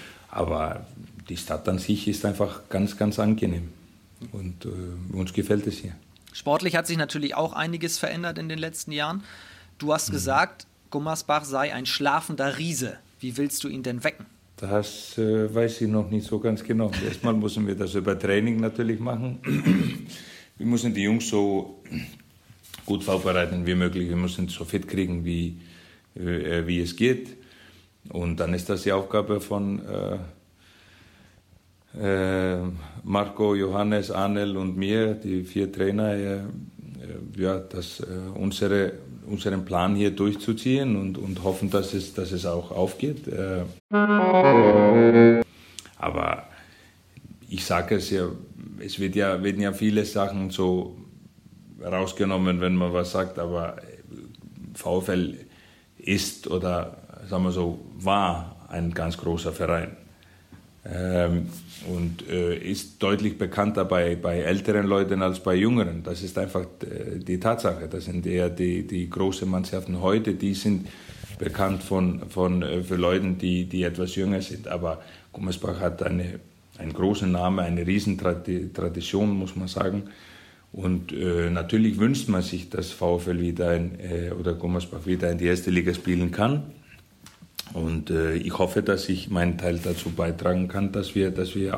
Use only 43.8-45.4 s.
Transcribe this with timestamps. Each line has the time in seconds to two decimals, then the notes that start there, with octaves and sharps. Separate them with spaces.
43.93 G#3
44.06 G#3
44.19 F#3
44.33 F#3
44.43 C#3
44.53 A#2
44.62 G#2
44.73 G#2
44.92 A#2
45.12 A#2